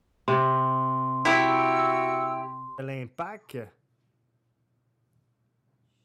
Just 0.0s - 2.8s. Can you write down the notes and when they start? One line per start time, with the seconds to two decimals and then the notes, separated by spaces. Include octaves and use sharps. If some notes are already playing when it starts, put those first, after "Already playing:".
0.28 C3 C6
1.25 E4 F#4 G4 B5 C#6 E6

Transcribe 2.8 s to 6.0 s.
l'impact.